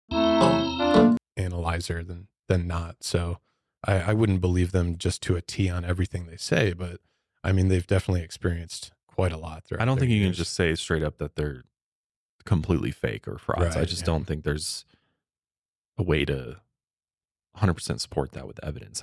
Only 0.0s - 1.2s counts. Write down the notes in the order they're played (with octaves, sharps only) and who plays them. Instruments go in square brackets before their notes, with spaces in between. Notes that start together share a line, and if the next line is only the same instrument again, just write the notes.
[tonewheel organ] E2 C4 A#5 [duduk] A3 [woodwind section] E4
[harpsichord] C3 C#4 B5
[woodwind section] D4 [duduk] F4
[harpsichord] A#2 A3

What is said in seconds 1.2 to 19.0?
analyzer than than not. So I, I wouldn't believe them just to a T on everything they say, but I mean they've definitely experienced quite a lot. I don't think you can just say straight up that they're completely fake or frauds. I just yeah. don't think there's a way to 100% support that with evidence.